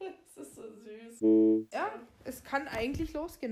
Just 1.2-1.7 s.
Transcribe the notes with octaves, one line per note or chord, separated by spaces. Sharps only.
A2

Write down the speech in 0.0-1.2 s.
das ist so süß.